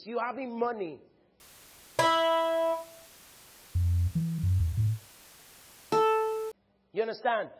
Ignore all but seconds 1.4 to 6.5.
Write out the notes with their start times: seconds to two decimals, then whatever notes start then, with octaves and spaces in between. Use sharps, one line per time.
1.99 E4
3.75 F2
4.15 E3
4.43 F#2
4.60 E2
4.77 A2
5.92 A4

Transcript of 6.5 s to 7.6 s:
You understand?